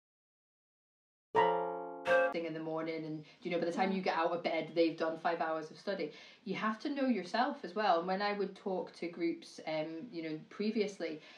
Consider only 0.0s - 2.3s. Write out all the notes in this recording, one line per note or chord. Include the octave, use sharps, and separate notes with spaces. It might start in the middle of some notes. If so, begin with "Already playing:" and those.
F3 C#4 A4 D5 A#5 B5
A#3 C#4 G#4 C5